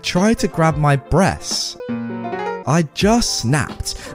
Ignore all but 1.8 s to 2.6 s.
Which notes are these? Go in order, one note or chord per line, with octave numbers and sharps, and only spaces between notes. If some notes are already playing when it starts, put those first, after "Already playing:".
Already playing: B4
A#2
F#3
F4
F#3 F#4
G#4
A#4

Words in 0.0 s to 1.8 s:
tried to grab my breasts.